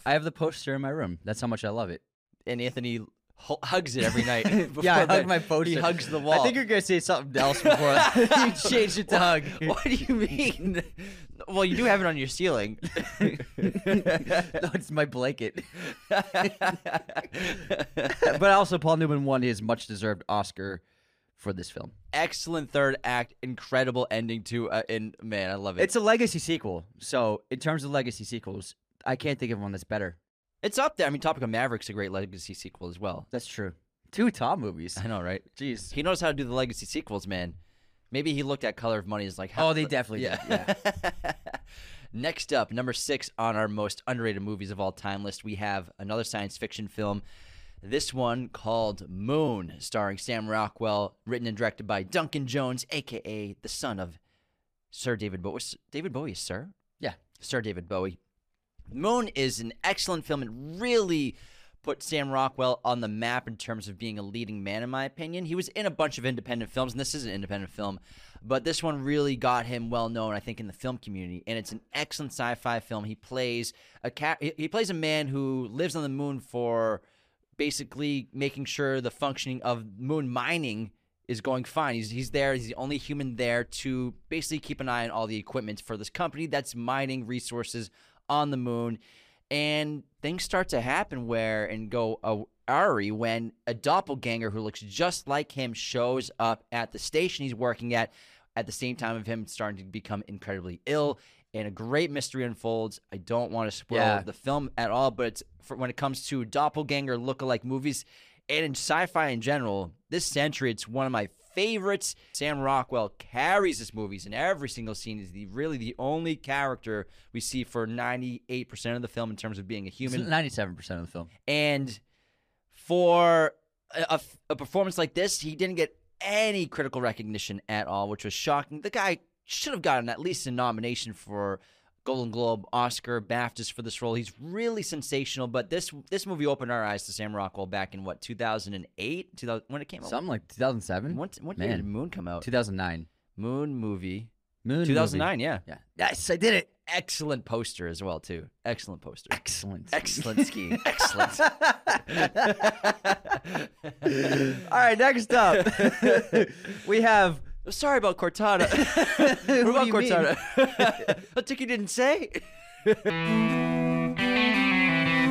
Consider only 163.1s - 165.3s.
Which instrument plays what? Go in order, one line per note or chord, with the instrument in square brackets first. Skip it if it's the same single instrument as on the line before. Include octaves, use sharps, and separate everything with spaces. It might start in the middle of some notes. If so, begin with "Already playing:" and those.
Already playing: [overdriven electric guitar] E3
[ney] A3
C4
B3
[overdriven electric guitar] G3 [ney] B3
[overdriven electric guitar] A3
[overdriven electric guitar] G3 [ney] C4
[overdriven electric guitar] F#3
E3
E3